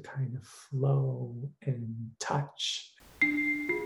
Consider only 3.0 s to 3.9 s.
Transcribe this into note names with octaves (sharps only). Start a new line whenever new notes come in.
D4 C7
F4 G#4 C7